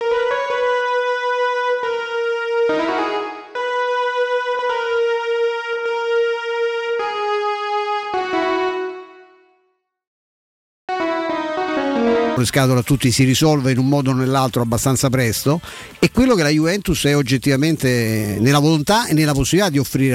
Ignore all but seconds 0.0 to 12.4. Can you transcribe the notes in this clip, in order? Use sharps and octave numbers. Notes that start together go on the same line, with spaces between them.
A#4
B4
C#5
B4
A#4
D#4
E4
F#4
G#4
B4
B4
A#4
A#4
G#4
F#4
E4
F#4
F#4
E4
D#4
F#4
D#4
C#4
A#3
E4
D#4